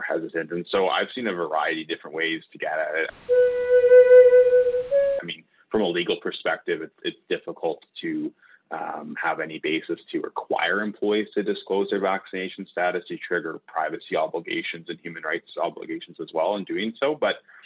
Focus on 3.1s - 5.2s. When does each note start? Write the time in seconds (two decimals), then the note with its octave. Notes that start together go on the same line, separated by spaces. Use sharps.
3.28 B4
4.90 C#5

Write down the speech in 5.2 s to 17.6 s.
I mean, from a legal perspective, it's, it's difficult to um, have any basis to require employees to disclose their vaccination status to trigger privacy obligations and human rights obligations as well in doing so. But